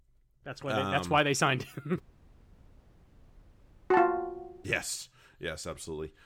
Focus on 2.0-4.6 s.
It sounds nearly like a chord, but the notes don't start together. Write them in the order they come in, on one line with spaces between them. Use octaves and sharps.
F#4 A5 F4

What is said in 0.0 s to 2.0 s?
that's why they, that's Um, why they signed him.